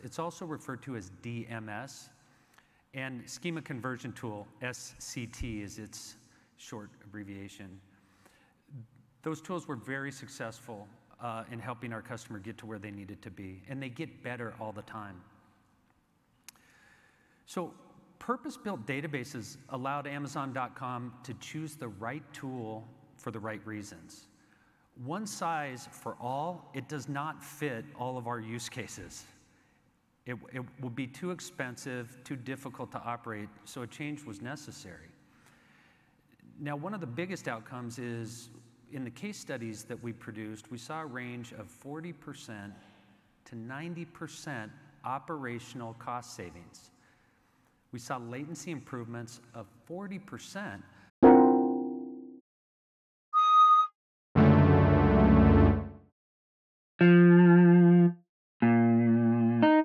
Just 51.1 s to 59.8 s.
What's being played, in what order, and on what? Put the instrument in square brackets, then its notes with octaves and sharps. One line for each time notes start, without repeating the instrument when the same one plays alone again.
[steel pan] C4 D4 E4 F4 A#4 F#5
[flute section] D#6
[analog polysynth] C#2 F#2 D3 A3
[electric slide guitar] F3
A#2
D#4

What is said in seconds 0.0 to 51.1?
It's also referred to as DMS. And schema conversion tool, SCT is its short abbreviation. Those tools were very successful uh, in helping our customer get to where they needed to be, and they get better all the time. So, purpose built databases allowed Amazon.com to choose the right tool for the right reasons one size for all, it does not fit all of our use cases. It, it would be too expensive, too difficult to operate, so a change was necessary. Now, one of the biggest outcomes is in the case studies that we produced, we saw a range of 40% to 90% operational cost savings. We saw latency improvements of 40%